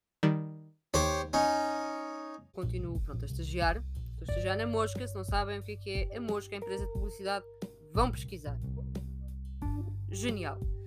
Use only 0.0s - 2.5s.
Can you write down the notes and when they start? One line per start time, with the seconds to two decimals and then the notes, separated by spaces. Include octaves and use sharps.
0.23 D#3 G3
0.94 D#2 G4 C5 C#5
1.33 C#4 D#4